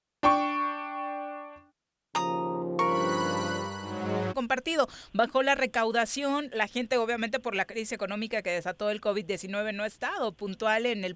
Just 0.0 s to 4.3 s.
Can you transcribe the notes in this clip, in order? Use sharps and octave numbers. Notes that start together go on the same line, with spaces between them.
D4 G5 C#6
D#2 C#3 F3 A#5 D#6
G2 A#4 B5 C#6 F#6
G#2 F#3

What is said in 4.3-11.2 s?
compartido. Bajo la recaudación, la gente obviamente por la crisis económica que desató el COVID-19 no ha estado puntual en el